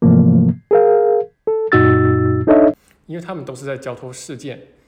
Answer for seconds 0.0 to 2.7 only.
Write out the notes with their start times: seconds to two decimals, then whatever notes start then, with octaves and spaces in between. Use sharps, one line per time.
0.02 G#2 C3 E3 F3 A3 A#3
0.71 G#4 A#4 F5
1.47 A4
1.72 F#2 A#2 D#4 F#4 E6 A6
2.47 D4 D#4 A4 C#5 D#5 E5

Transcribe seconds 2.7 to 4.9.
因为他们都是在交托事件